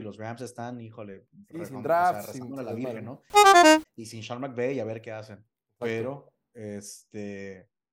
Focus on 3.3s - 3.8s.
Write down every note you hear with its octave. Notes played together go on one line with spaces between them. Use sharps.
G#4
G4
F4
D#4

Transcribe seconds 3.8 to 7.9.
Y sin Sean McVay a ver qué hacen. Pero, este,